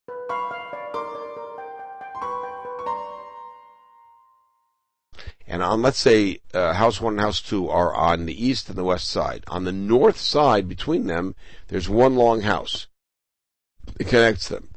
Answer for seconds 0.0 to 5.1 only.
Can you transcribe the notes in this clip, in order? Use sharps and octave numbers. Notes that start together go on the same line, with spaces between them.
B4
F5 B5 C#6
F5
D5
A#4 C6 D6
D5
A#4
G5
G5
G5
C6
B4 B5 C#6
G5
B4
C#6
D5 A#5 C6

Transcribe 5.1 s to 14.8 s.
And on, let's say, uh, house one and house two are on the east and the west side. On the north side, between them, there's one long house. It connects them.